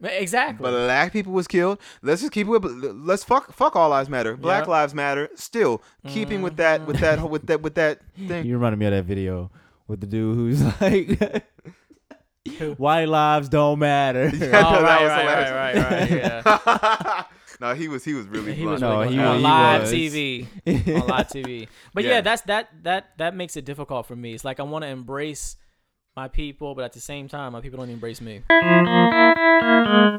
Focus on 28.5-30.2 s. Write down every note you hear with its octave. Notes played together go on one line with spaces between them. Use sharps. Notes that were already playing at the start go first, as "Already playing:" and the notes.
Already playing: E4
F3
A#3
E4
E4
A#3
G#3